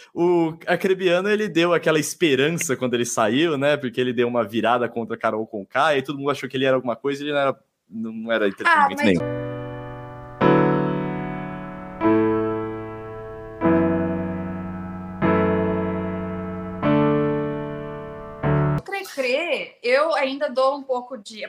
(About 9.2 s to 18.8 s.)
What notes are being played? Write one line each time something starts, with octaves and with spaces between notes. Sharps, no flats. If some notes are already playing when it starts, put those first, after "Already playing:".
Already playing: B2 B3 D4
D3 F#3 B3 E4
A2 A3 E4
F#2 E3 B3 E4
F#2 E3 A3 E4
D3 A3 D4
D2 D3 F#3